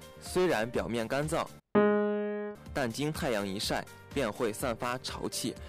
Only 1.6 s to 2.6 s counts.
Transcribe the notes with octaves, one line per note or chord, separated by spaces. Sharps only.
G#3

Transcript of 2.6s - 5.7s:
但经太阳一晒，便会散发潮气。